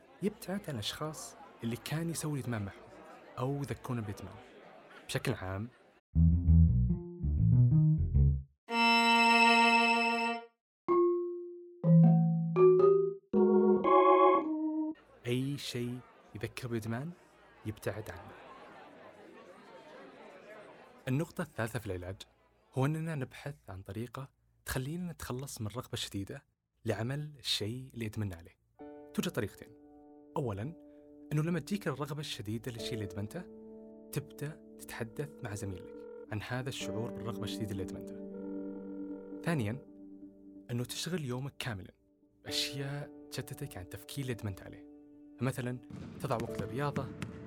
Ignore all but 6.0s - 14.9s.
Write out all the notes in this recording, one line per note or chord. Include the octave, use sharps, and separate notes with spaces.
E2
F2
E2
B1
F3
D2
A1
B2
D#3
F1
C#2
A#3 E7
F4
E3
A3
F#4
G4
G#3 F#4 A#4
E4 F#4 C#5 G#5 C6 C#6
D#4